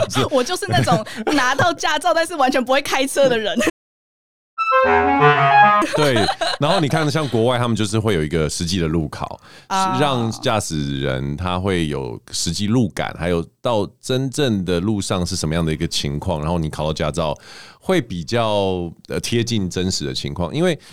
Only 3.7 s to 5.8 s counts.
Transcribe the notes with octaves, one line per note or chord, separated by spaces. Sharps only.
E6
C5
E2
C#4
D3
C#3
G#5
G#3